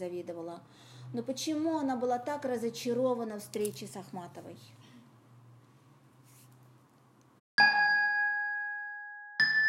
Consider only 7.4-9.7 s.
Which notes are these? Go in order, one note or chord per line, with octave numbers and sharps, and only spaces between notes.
G#5 G#6
A6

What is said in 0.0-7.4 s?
завидовала. Но почему она была так разочарована встрече с Ахматовой?